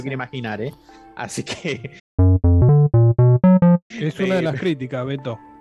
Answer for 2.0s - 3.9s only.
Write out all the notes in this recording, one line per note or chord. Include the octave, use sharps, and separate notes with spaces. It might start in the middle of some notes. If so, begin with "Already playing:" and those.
F#2
F2
B2
D3
A#2
B2
F#3
F3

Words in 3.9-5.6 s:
Es una de eh, las críticas, Beto.